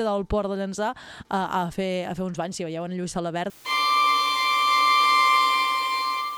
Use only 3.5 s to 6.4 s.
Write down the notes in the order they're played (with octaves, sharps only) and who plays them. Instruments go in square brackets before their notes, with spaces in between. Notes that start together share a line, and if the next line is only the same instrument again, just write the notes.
[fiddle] C6 D6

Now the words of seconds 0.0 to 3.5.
del Port de Llançà, a, a, fer, a fer uns banys. Si veieu en Lluís Salabert,